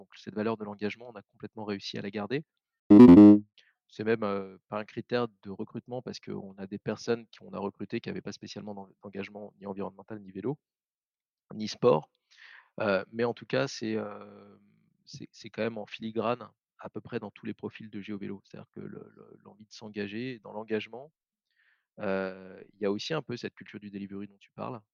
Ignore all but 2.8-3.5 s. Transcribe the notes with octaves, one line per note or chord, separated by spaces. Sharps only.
G#2
B2
F2
G#2